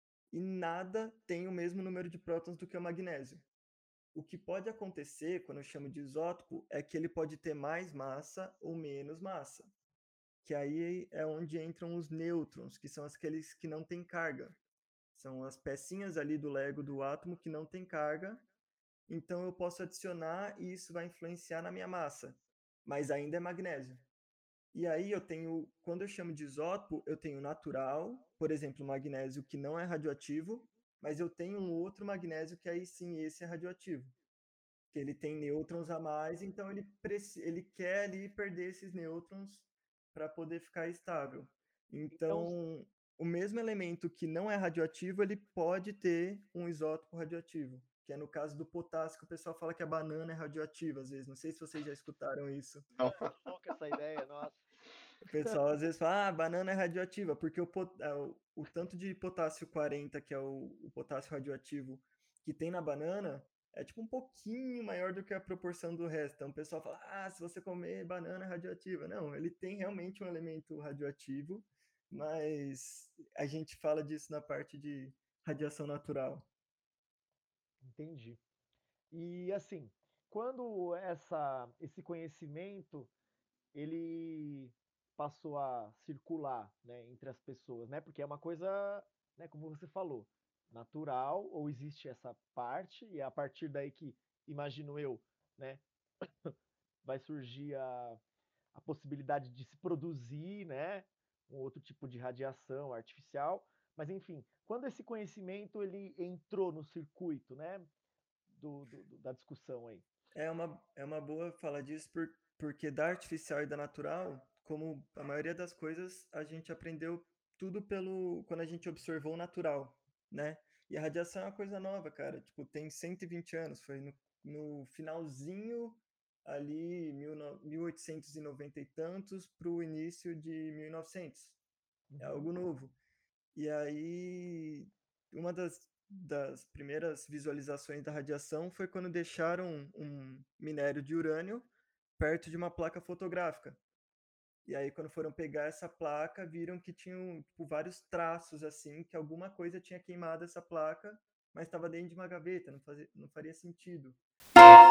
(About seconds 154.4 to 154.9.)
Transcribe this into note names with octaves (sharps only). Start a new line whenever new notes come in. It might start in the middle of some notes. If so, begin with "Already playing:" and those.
F4 C5 A#5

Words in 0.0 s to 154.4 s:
E nada tem o mesmo número de prótons do que o magnésio. O que pode acontecer quando eu chamo de isótopo é que ele pode ter mais massa ou menos massa. Que aí é onde entram os nêutrons, que são aqueles que não têm carga. São as pecinhas ali do Lego do átomo que não tem carga. Então eu posso adicionar e isso vai influenciar na minha massa. Mas ainda é magnésio. E aí eu tenho, quando eu chamo de isótopo, eu tenho natural, por exemplo, magnésio que não é radioativo, mas eu tenho um outro magnésio que aí sim esse é radioativo. Que ele tem nêutrons a mais, então ele, ele quer ali perder esses nêutrons para poder ficar estável. Então, o mesmo elemento que não é radioativo, ele pode ter um isótopo radioativo, que é no caso do potássio, que o pessoal fala que a banana é radioativa, às vezes. Não sei se vocês já escutaram isso. Não. Louca essa ideia, nossa. O pessoal às vezes fala, ah, banana é radioativa, porque o, ah, o, o tanto de potássio 40, que é o, o potássio radioativo que tem na banana, é tipo um pouquinho maior do que a proporção do resto. Então o pessoal fala, ah, se você comer banana é radioativa. Não, ele tem realmente um elemento radioativo, mas a gente fala disso na parte de radiação natural. Entendi. E assim, quando essa, esse conhecimento ele passou a circular, né, entre as pessoas, né? Porque é uma coisa, né, como você falou, natural, ou existe essa parte, e é a partir daí que, imagino eu, né, vai surgir a, a possibilidade de se produzir, né, um outro tipo de radiação artificial. Mas enfim, quando esse conhecimento ele entrou no circuito, né, do, do- da discussão aí. É uma, é uma boa falar disso, por, porque da artificial e da natural, como a maioria das coisas, a gente aprendeu tudo pelo quando a gente observou o natural, né? E a radiação é uma coisa nova, cara. Tipo, tem 120 anos, foi no, no finalzinho ali, mil no- 1890 e tantos, para o início de 1900. É Uhum. algo novo. E aí, uma das, das primeiras visualizações da radiação foi quando deixaram um minério de urânio perto de uma placa fotográfica. E aí, quando foram pegar essa placa, viram que tinham tipo, vários traços, assim, que alguma coisa tinha queimado essa placa, mas estava dentro de uma gaveta, não, fazia, não faria sentido.